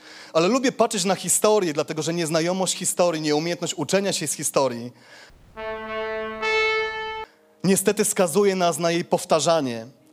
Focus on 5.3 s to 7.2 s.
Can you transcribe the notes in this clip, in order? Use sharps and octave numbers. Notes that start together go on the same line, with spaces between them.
A3
A3
A4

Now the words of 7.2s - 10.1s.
niestety skazuje nas na jej powtarzanie.